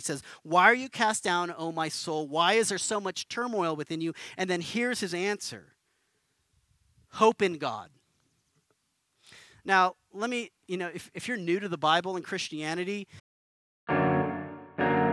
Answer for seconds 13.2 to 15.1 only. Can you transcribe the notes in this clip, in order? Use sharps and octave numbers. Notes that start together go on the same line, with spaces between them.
F#2 D3 F#3 A#3
F#2 D3 F#3 A#3